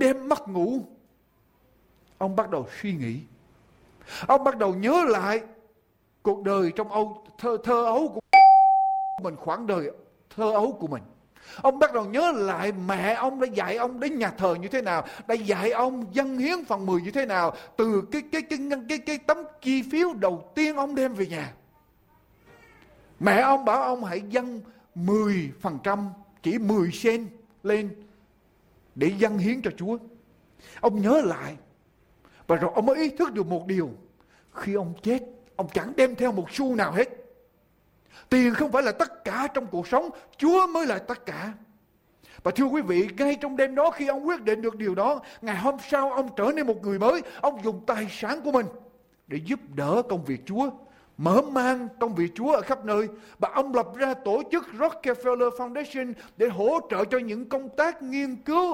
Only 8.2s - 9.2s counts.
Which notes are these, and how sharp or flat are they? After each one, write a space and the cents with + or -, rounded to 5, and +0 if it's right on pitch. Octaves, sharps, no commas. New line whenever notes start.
G5 -25